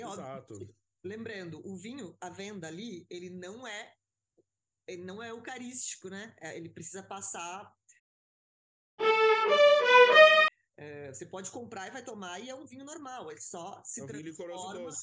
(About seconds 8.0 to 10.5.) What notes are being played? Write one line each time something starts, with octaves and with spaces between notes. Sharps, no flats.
A4
D5
B4
D#5